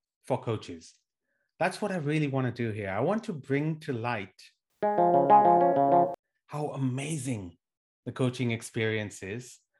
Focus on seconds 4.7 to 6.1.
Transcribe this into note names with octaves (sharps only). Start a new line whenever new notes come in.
G#3
F3
C#3
G#3
F3
C#4
C#3
F3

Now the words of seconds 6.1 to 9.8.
how amazing the coaching experience is,